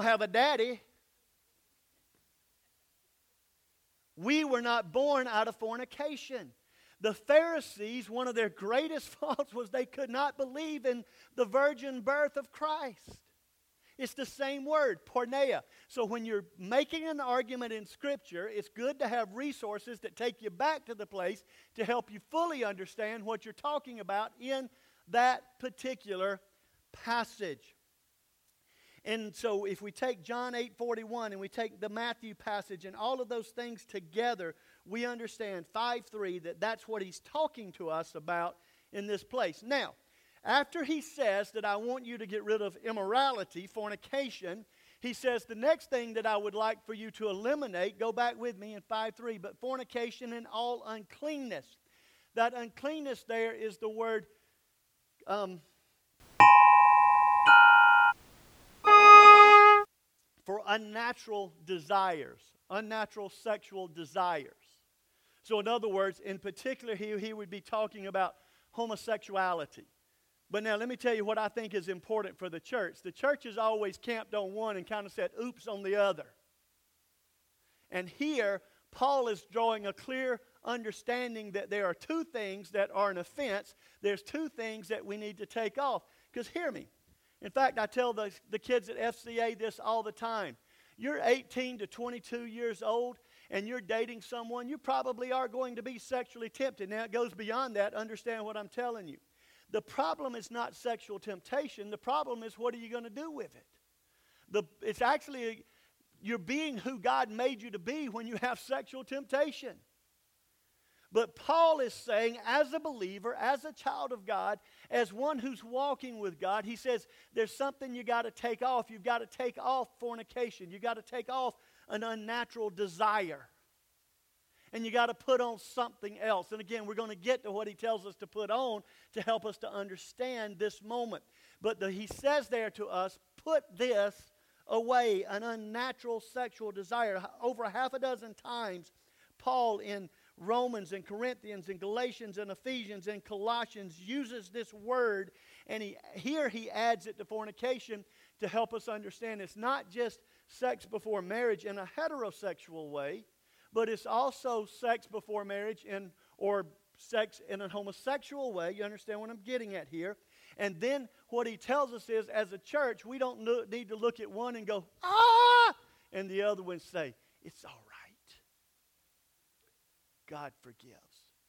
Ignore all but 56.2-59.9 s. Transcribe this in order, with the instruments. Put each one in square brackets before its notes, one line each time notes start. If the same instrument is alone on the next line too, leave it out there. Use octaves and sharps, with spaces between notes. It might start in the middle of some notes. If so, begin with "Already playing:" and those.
[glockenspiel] G#5 B5 C6 A#6 D7 E7
G#5 A#5 F6 F#6 D#7 F#7
[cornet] G#4 [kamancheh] D#6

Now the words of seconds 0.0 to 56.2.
have a daddy. We were not born out of fornication. The Pharisees, one of their greatest faults was they could not believe in the virgin birth of Christ. It's the same word, porneia. So when you're making an argument in Scripture, it's good to have resources that take you back to the place to help you fully understand what you're talking about in that particular passage. And so if we take John 8:41 and we take the Matthew passage and all of those things together, we understand 5 3 that that's what he's talking to us about in this place. Now, after he says that I want you to get rid of immorality, fornication, he says the next thing that I would like for you to eliminate, go back with me in 5 3, but fornication and all uncleanness. That uncleanness there is the word um,